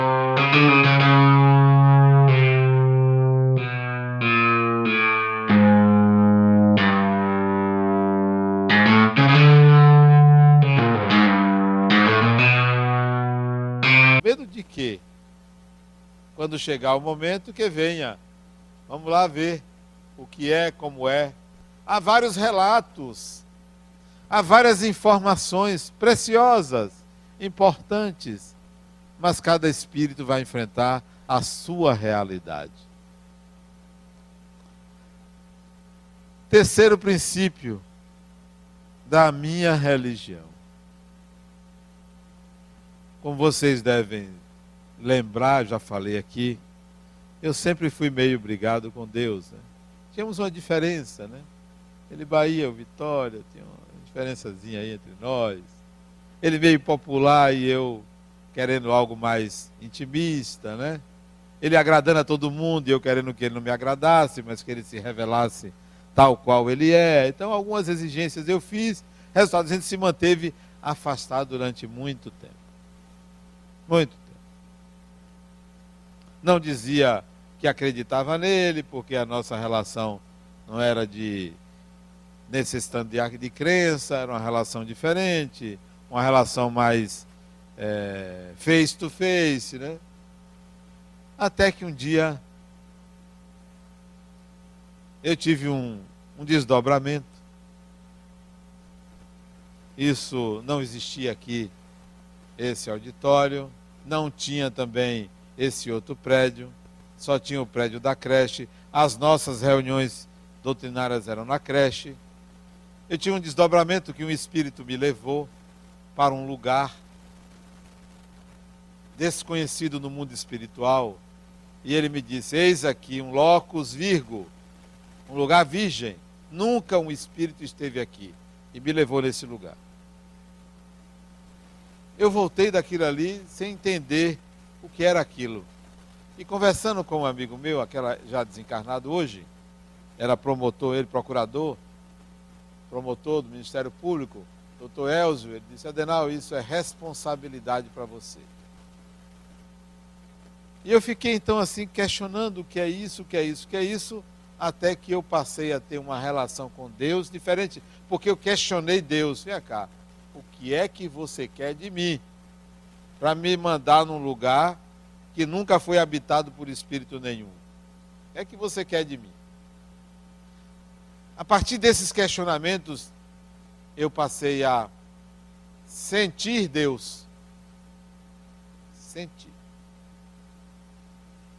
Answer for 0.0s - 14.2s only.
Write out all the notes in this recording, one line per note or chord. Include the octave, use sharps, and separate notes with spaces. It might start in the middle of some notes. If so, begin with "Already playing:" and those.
Already playing: C3
C#3
D3
C#3
C#3
C#3
C3
B2
A#2
A2
G#2
G2
G#2
A2
C#3
C#3
D3
C#3
A#2
G#2
G2
G#2
G2
G#2
A2
A#2
B2
C3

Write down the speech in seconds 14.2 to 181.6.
Medo de quê? Quando chegar o momento que venha. Vamos lá ver o que é, como é. Há vários relatos, há várias informações preciosas, importantes, mas cada espírito vai enfrentar a sua realidade. Terceiro princípio da minha religião. Como vocês devem lembrar, já falei aqui, eu sempre fui meio brigado com Deus. Né? Tínhamos uma diferença, né? Ele Bahia, o Vitória, tinha uma diferençazinha aí entre nós. Ele meio popular e eu querendo algo mais intimista, né? Ele agradando a todo mundo e eu querendo que ele não me agradasse, mas que ele se revelasse tal qual ele é. Então, algumas exigências eu fiz, resultado, a gente se manteve afastado durante muito tempo. Muito tempo. Não dizia que acreditava nele, porque a nossa relação não era de necessitando de crença, era uma relação diferente, uma relação mais é, face to face, né? Até que um dia eu tive um, um desdobramento. Isso não existia aqui, esse auditório não tinha também esse outro prédio, só tinha o prédio da creche. As nossas reuniões doutrinárias eram na creche. Eu tinha um desdobramento que um espírito me levou para um lugar desconhecido no mundo espiritual. E ele me disse: Eis aqui um locus virgo, um lugar virgem. Nunca um espírito esteve aqui. E me levou nesse lugar eu voltei daquilo ali sem entender o que era aquilo. E conversando com um amigo meu, aquela já desencarnado hoje, era promotor, ele procurador, promotor do Ministério Público, doutor Elzio, ele disse, Adenal, isso é responsabilidade para você. E eu fiquei então assim questionando o que é isso, o que é isso, o que é isso, até que eu passei a ter uma relação com Deus diferente, porque eu questionei Deus, vem cá, o que é que você quer de mim? Para me mandar num lugar que nunca foi habitado por espírito nenhum. O que é que você quer de mim? A partir desses questionamentos, eu passei a sentir Deus. Sentir.